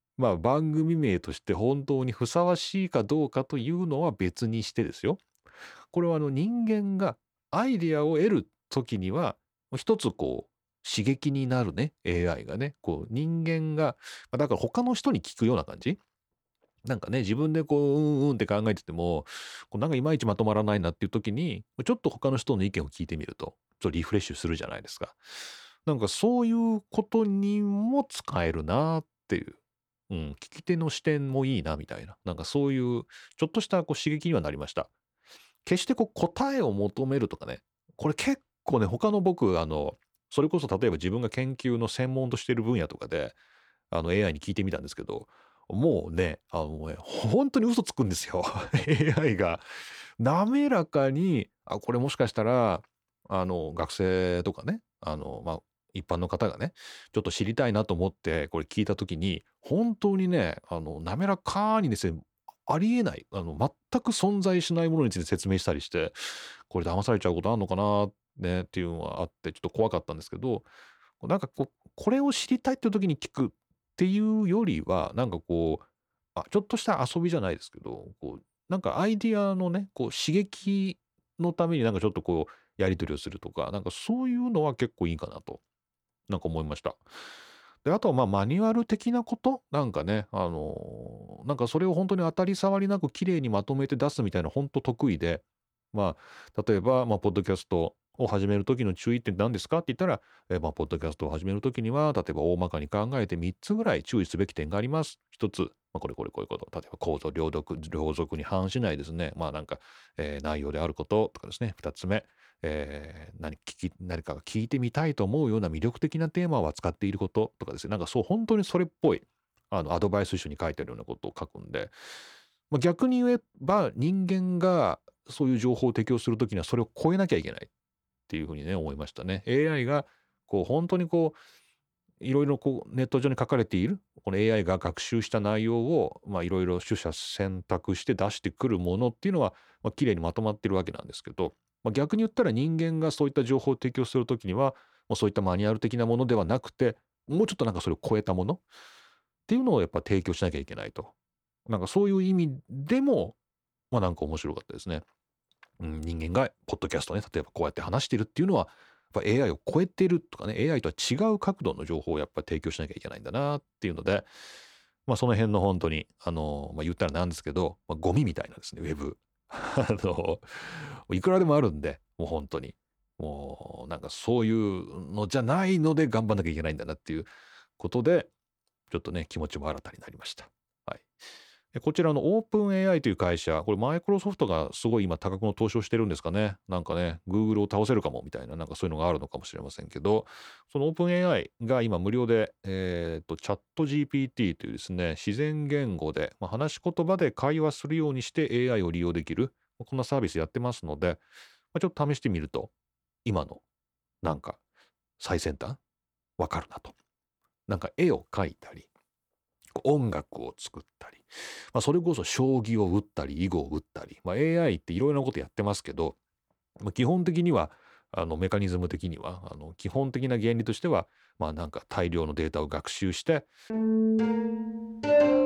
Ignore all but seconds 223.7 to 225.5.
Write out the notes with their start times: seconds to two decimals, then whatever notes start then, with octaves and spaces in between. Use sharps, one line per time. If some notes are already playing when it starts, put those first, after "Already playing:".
Already playing: A3
224.19 A#3
225.03 D4
225.20 C4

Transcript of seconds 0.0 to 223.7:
まあ番組名として本当にふさわしいかどうかというのは別にしてですよ。これはあの人間がアイデアを得るときには、一つこう、刺激になるね、AI がね、こう人間が、だから他の人に聞くような感じ。なんかね、自分でこう、うんうんって考えてても、こうなんかいまいちまとまらないなっていう時に、ちょっと他の人の意見を聞いてみると、とリフレッシュするじゃないですか。なんかそういうことにも使えるなっていう。うん、聞き手の視点もいいなみたいな。なんかそういう、ちょっとしたこう刺激にはなりました。決してこう答えを求めるとかね。これ結構ね、他の僕、あの、それこそ例えば自分が研究の専門としている分野とかで、あの AI に聞いてみたんですけど、もうね、あのね、本当に嘘つくんですよ。AI が。滑らかに、あ、これもしかしたら、あの、学生とかね、あの、まあ、一般の方がね、ちょっと知りたいなと思って、これ聞いたときに、本当にね、あの、滑らかにですね、ありえない、あの、全く存在しないものについて説明したりして、これ騙されちゃうことあんのかな、ね、っていうのがあって、ちょっと怖かったんですけど、なんかこう、これを知りたいって時に聞くっていうよりは、なんかこう、あ、ちょっとした遊びじゃないですけど、こう、なんかアイディアのね、こう、刺激のためになんかちょっとこう、やり取りをするとか、なんかそういうのは結構いいかなと、なんか思いました。で、あとはまあマニュアル的なこと？なんかね、あのなんかそれを本当に当たり障りなく綺麗にまとめて出すみたいな本当得意で、まあ、例えば、まあ、ポッドキャストを始めるときの注意点何ですか？って言ったら、えーまあ、ポッドキャストを始めるときには、例えば大まかに考えて3つぐらい注意すべき点があります。1つ、まあ、これこれこういうこと。例えば構造、両読、両属に反しないですね。まあなんか、えー内容であることとかですね。2つ目、えー何聞き、何か聞いてみたいと思うような魅力的なテーマを扱っていることとかですね。なんかそう、本当にそれっぽい、あの、アドバイス書に書いてあるようなことを書くんで、まあ、逆に言えば人間がそういう情報を提供するときにはそれを超えなきゃいけないっていうふうにね、思いましたね。AI が、こう、本当にこう、いろいろこう、ネット上に書かれている、この AI が学習した内容を、まあ、いろいろ取捨選択して出してくるものっていうのは、まあ、綺麗にまとまってるわけなんですけど、まあ、逆に言ったら人間がそういった情報を提供するときには、もうそういったマニュアル的なものではなくて、もうちょっとなんかそれを超えたものっていうのをやっぱ提供しなきゃいけないと。なんかそういう意味でも、まあなんか面白かったですね。うん、人間がポッドキャストね、例えばこうやって話してるっていうのは、ぱ AI を超えてるとかね、AI とは違う角度の情報をやっぱ提供しなきゃいけないんだなっていうので、まあその辺の本当に、あの、まあ言ったらなんですけど、まあ、ゴミみたいなですね、ウェブ。あの、いくらでもあるんで、もう本当に。もうなんかそういうのじゃないので頑張んなきゃいけないんだなっていうことで、ちょっとね、気持ちも新たになりました。はい。こちらのオープン AI という会社、これマイクロソフトがすごい今多額の投資をしてるんですかね？なんかね、Google を倒せるかもみたいな、なんかそういうのがあるのかもしれませんけど、そのオープン AI が今無料で、えっ、と、チャット GPT というですね、自然言語で、まあ、話し言葉で会話するようにして AI を利用できる、こんなサービスやってますので、まあ、ちょっと試してみると、今の、なんか、最先端？わかるなと。なんか絵を描いたり、音楽を作ったり、まあ、それこそ将棋を打ったり、囲碁を打ったり、まあ、AI っていろいろなことやってますけど、まあ、基本的には、あの、メカニズム的には、あの、基本的な原理としては、まあなんか大量のデータを学習して、